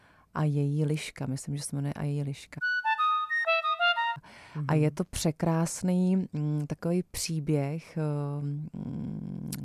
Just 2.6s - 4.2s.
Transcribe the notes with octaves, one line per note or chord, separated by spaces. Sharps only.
F#6
A5
D#6
A#6
E5
D#6
F5
A#5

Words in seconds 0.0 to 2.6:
a její liška, myslím, že se jmenuje a její liška.